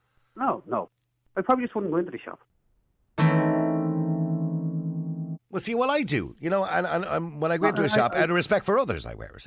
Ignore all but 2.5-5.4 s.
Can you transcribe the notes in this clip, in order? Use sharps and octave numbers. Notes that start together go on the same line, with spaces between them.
D#3 E3 A3 C4 C#4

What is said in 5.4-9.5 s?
Well, see, well, I do. You know, and, and, and when I go into a I- shop, I- out of respect for others, I wear it.